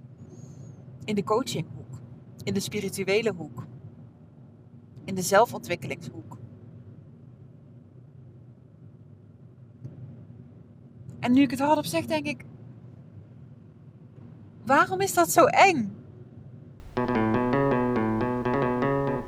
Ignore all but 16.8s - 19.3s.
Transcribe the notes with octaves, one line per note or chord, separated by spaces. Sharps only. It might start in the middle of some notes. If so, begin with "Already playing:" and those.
B2
B2
A2
B2
C#3
B2
A2
B2
B2
C#3
B2
C#3
B2